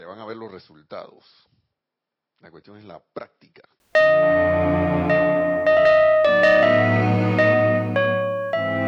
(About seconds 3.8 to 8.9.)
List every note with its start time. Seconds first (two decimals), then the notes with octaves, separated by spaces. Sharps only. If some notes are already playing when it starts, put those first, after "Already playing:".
3.95 F2 D3 F3 D#5
5.10 D#5
5.67 D#5
5.77 E5
5.85 D#5
6.24 A2 F#3 B3 D#4 D5
6.43 D#5
6.63 E5
7.39 D#5
7.96 C#5
8.53 G#2 E3 G#3 C4 E5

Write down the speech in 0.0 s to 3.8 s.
van a ver los resultados. La cuestión es la práctica,